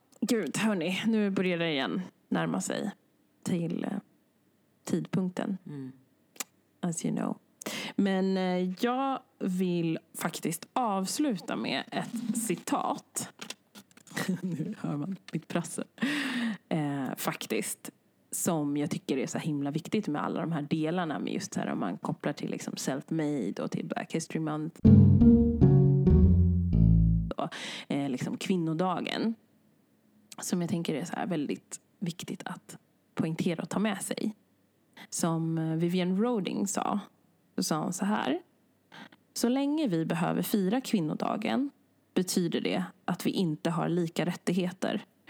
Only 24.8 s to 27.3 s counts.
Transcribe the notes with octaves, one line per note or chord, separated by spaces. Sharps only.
G2 C#3 A3
D2 A#3
C#3 F#3
D#2 F#3
F2
A1